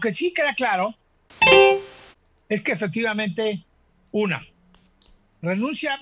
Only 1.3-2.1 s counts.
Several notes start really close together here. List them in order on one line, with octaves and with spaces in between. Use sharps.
A5 C5 G4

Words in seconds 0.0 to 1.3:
que sí queda claro